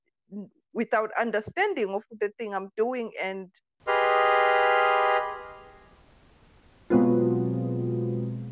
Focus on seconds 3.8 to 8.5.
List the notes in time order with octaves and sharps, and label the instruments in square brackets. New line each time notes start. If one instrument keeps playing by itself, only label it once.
[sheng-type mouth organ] G4 G#4 B4 D#5 C6 F6
[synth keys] B2 F#3 G#3 B3 C4 F4